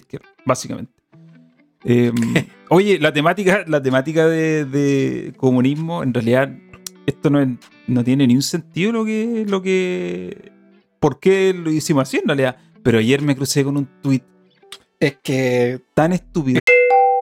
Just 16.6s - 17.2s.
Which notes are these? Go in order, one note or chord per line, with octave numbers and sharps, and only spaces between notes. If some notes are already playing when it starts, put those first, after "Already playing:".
B4 C7 E7
G5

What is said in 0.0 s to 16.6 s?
izquierda, básicamente. Eh, oye, la temática, la temática de, de comunismo, en realidad, esto no, es- no tiene ni un sentido lo que, lo que. ¿Por qué lo hicimos así en realidad? Pero ayer me crucé con un tweet Es que, tan estúpido.